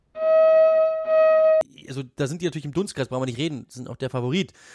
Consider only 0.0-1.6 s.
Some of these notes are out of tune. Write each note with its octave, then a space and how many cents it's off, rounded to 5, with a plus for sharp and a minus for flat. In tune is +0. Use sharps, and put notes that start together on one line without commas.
D#5 +45
D#5 +30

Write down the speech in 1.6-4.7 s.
also da sind die natürlich im Dunstkreis, brauchen wir nicht reden, sind auch der Favorit.